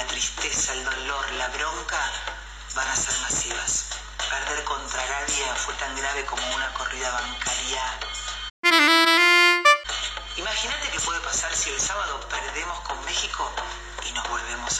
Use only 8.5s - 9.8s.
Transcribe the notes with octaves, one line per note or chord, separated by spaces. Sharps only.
F4
E4
D4
E4
E4
F4
D5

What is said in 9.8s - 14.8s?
Imagínate qué puede pasar si el sábado perdemos con México y nos volvemos